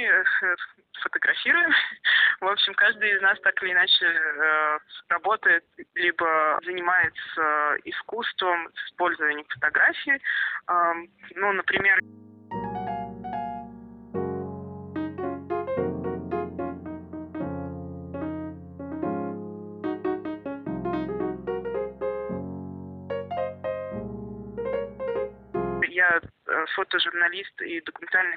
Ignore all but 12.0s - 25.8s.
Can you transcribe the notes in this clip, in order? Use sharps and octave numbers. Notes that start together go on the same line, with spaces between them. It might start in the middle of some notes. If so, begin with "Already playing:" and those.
Already playing: G#2 A#3
C2 A#2 F#3 A#3 A#5
G#5
F#5
F5 G#5
F#5
F5 G#5
F#2 C#3 G#3 F#4 A#4
D#4
F#4
C#4 F4
F4 G#4
C5
F2 C3 D#3 F#3 A#3 F#4 A#4
F#4 A#4
F4 G#4
C#4 F4
D#4
D#4
D#4
F2 C#3 F3 C#4
C#4
D#4
C#4
D#4
G#2 F3 G#3 C#4 F4
D#4 F#4
D#4 F#4
D#4
C#4
C2 C3 F3 D#4
F4
D#4
G#4
D#4 F#4
F#4 A#4
A#4
G#4 C5
G#4 C5
F#2 C#3 F#3 A#3
A#4 C#5
F5
C5 D#5
C5 D#5
C2 A#2 G#3
A#4
C5
A#4 C#5
C5
A#4
G#4 C5
C2 C3 F3 F4 G#4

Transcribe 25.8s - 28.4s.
я э, фотожурналист и документальный